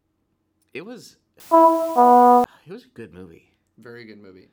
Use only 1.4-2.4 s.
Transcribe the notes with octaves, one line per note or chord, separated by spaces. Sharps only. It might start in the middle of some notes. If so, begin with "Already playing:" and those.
E4
B3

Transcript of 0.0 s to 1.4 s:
it was